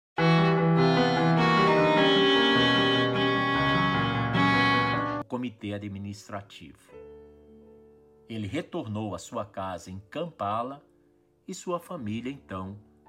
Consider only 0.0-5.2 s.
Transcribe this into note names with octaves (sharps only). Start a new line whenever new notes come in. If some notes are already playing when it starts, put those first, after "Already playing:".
E3 F#4
G3
E3
C3 F4
B3
E3
A#3 F#4
G3
D#4
D3
G3 C#4
G3
A#3
B2
G3
B2
G3 C#4
G3
C#2
F#3
A#2
A#2
F#3 C#4
B3
B3
D4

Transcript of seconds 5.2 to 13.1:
comitê administrativo. Ele retornou à sua casa em Kampala e sua família então